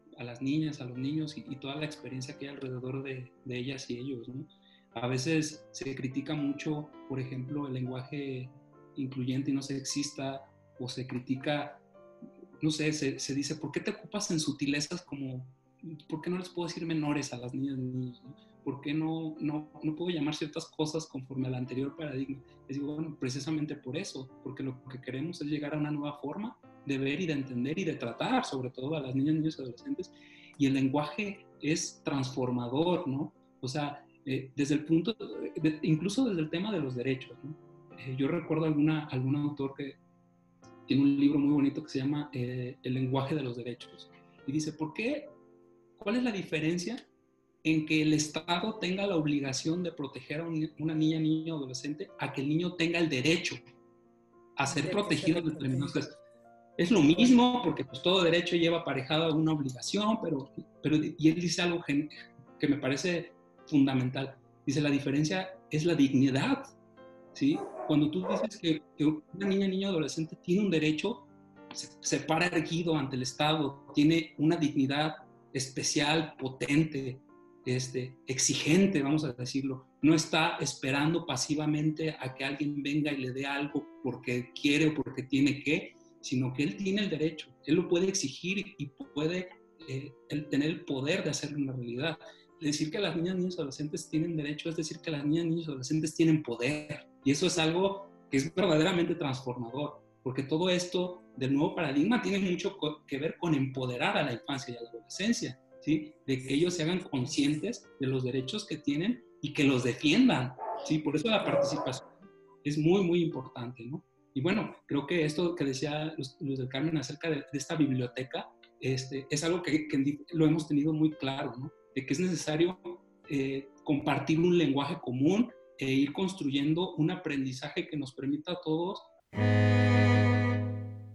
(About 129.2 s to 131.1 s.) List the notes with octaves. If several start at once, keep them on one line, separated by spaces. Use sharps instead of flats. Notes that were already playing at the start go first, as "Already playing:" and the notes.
G#2 B3